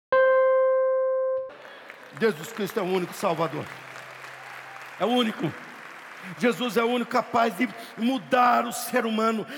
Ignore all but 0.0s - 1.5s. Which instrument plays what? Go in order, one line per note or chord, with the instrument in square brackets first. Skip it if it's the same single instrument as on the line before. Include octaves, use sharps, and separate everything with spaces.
[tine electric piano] C5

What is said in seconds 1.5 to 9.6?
Jesus Cristo é o único Salvador. É o único. Jesus é o único capaz de mudar o ser humano.